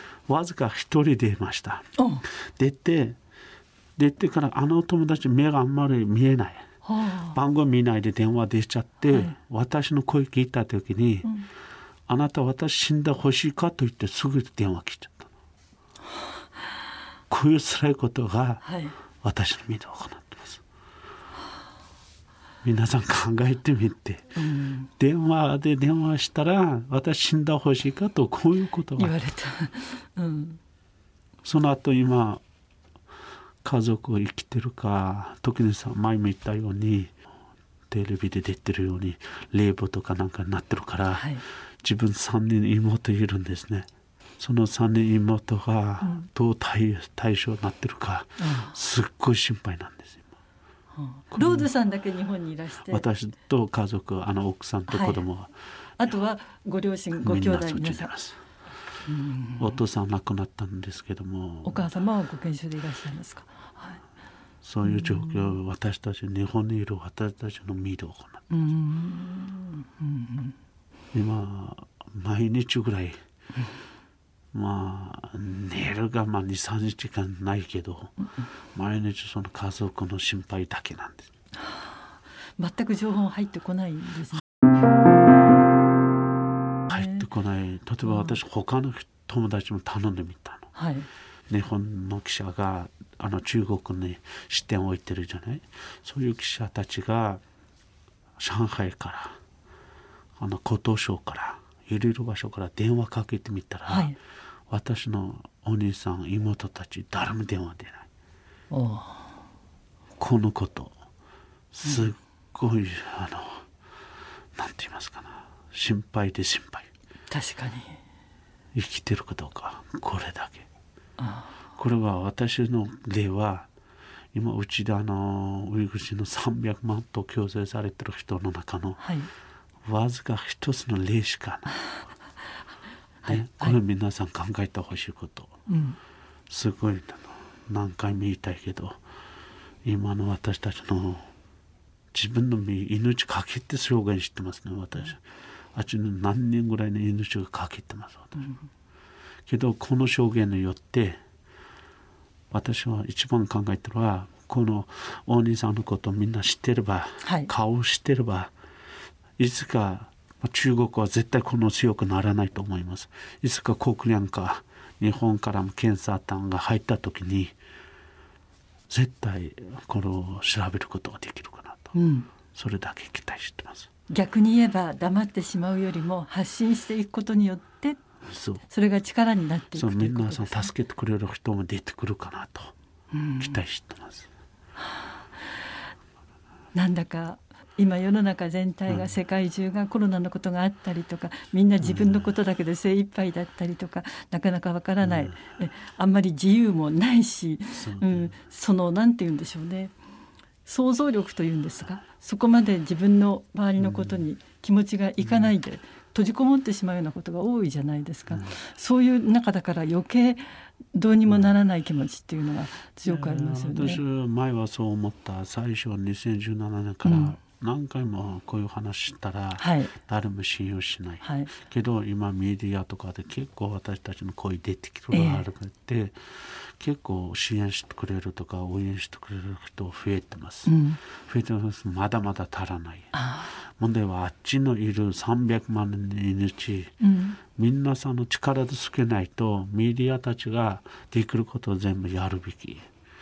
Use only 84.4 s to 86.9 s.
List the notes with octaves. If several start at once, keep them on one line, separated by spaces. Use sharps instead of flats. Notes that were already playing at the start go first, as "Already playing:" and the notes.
C3
A#3
F3
C3
C3